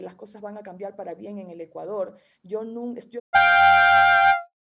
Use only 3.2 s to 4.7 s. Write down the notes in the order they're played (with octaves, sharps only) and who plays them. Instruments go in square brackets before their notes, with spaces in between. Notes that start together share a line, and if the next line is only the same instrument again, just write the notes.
[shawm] F5 [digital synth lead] G5